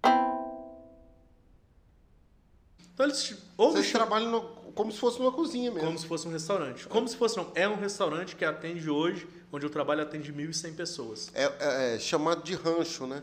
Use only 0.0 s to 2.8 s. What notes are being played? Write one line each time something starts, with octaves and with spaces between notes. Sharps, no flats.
B3 C4 E4